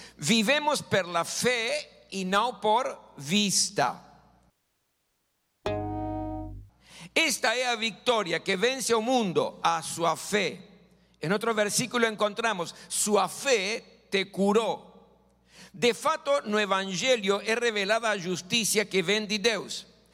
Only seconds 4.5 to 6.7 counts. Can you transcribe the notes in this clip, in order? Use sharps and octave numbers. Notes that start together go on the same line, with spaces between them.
G1 G#3 D#4 F#5